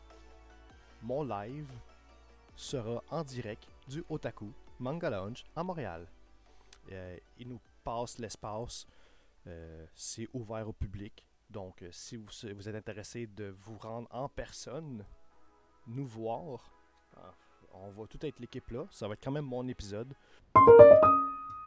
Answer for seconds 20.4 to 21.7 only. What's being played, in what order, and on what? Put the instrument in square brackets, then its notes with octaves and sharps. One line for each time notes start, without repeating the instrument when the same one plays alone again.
[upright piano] C6
A#4
D5
D#5
D#6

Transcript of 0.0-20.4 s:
mon live sera en direct du Otaku Manga Lounge à Montréal. Euh, il nous passe l'espace, euh, c'est ouvert au public. Donc, si vous, vous êtes intéressé de vous rendre en personne, nous voir, ah, on va tout être l'équipe là. Ça va être quand même mon épisode.